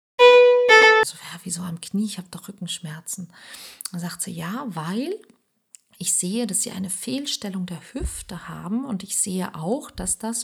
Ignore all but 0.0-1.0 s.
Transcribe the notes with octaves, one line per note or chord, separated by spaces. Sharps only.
B4
A4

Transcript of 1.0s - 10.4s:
so, ja, wieso am Knie? Ich habe doch Rückenschmerzen. Dann sagt sie, ja, weil ich sehe, dass sie eine Fehlstellung der Hüfte haben und ich sehe auch, dass das,